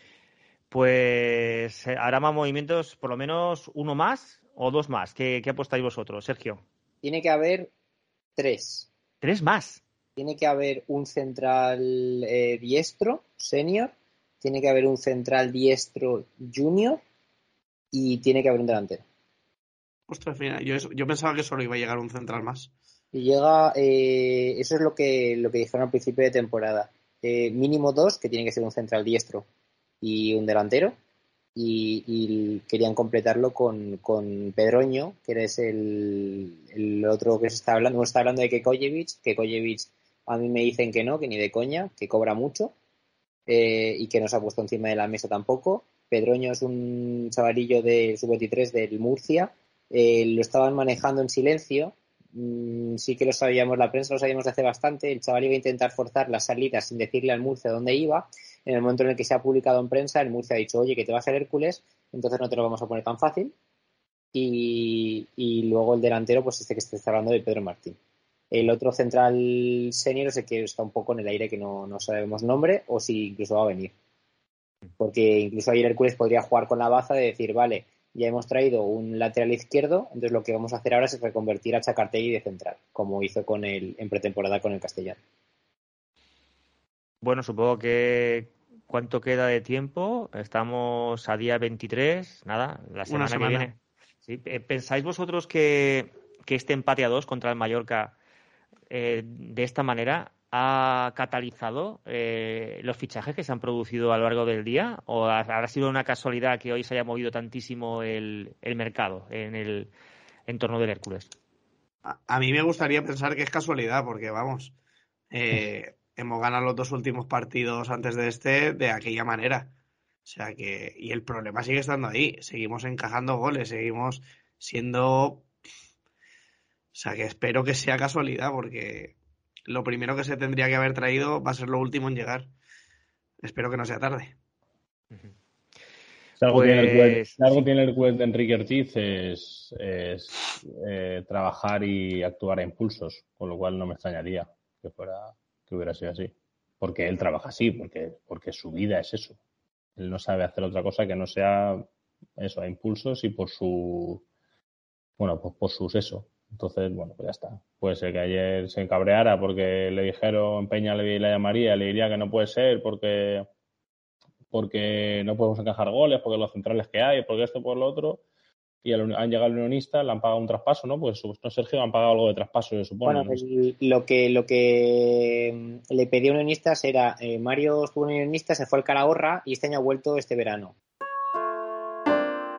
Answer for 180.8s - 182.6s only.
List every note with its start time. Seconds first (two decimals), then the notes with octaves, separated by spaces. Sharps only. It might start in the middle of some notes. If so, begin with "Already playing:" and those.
181.01 C#5
181.34 A3 F4
182.06 A#3 C4 D4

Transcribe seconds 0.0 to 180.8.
Pues eh, hará más movimientos, por lo menos uno más o dos más. ¿Qué, qué apostáis vosotros, Sergio? Tiene que haber tres. Tres más. Tiene que haber un central eh, diestro, senior. Tiene que haber un central diestro junior. Y tiene que haber un delantero. Ostras, final, yo, pensaba que solo iba a llegar un central más. Y llega, eh, eso es lo que, lo que dijeron al principio de temporada. Eh, mínimo dos, que tiene que ser un central diestro y un delantero. Y, querían completarlo con, con Pedroño, que es el, el otro que se está hablando. Uno está hablando de Kekojevic, Kekojevic a mí me dicen que no, que ni de coña, que cobra mucho eh, y que no se ha puesto encima de la mesa tampoco. Pedroño es un chavalillo de sub-23 del Murcia. Eh, lo estaban manejando en silencio. Mm, sí que lo sabíamos, la prensa lo sabíamos de hace bastante. El chaval iba a intentar forzar las salidas sin decirle al Murcia dónde iba. En el momento en el que se ha publicado en prensa, el Murcia ha dicho, oye, que te vas al Hércules, entonces no te lo vamos a poner tan fácil. Y, y luego el delantero, pues este que está hablando de Pedro Martín. El otro central senior el que está un poco en el aire, que no, no sabemos nombre o si incluso va a venir. Porque incluso el Hércules podría jugar con la baza de decir, vale, ya hemos traído un lateral izquierdo, entonces lo que vamos a hacer ahora es reconvertir a Chacartegui de central, como hizo con el, en pretemporada con el Castellano. Bueno, supongo que. ¿Cuánto queda de tiempo? Estamos a día 23. Nada, la semana, semana. que viene. Sí, eh, ¿Pensáis vosotros que, que este empate a dos contra el Mallorca eh, de esta manera ha catalizado eh, los fichajes que se han producido a lo largo del día? ¿O ha- habrá sido una casualidad que hoy se haya movido tantísimo el, el mercado en el entorno del Hércules? A, a mí me gustaría pensar que es casualidad, porque vamos, eh, hemos ganado los dos últimos partidos antes de este de aquella manera. O sea que, y el problema sigue estando ahí. Seguimos encajando goles, seguimos siendo. O sea que espero que sea casualidad, porque lo primero que se tendría que haber traído va a ser lo último en llegar. Espero que no sea tarde. Si algo, tiene, el Pues, cuet, si algo tiene el cuet de Enrique Ortiz es, es, eh, trabajar y actuar a impulsos, con lo cual no me extrañaría que fuera que hubiera sido así. Porque él trabaja así, porque, porque su vida es eso. Él no sabe hacer otra cosa que no sea eso, a impulsos y por su bueno, pues por sus eso. Entonces, bueno, pues ya está. Puede ser que ayer se encabreara porque le dijeron Peña le, le llamaría, le diría que no puede ser porque porque no podemos encajar goles, porque los centrales que hay, porque esto, por lo otro. Y al- han llegado al unionista, le han pagado un traspaso, ¿no? Pues no Sergio, han pagado algo de traspaso, se supone. Bueno, lo que lo que mm, le pedí a Unionistas era eh, Mario estuvo en Unionistas, se fue al Calahorra y este año ha vuelto este verano.